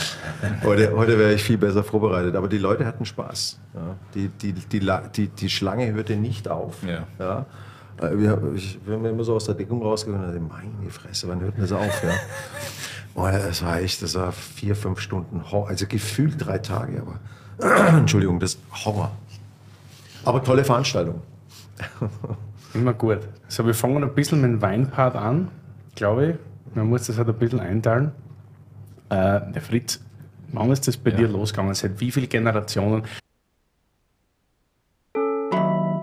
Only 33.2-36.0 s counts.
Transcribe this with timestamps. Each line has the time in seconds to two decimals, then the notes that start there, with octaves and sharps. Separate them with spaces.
35.15 C#4 A4
35.52 D#2 F#3 E5 B5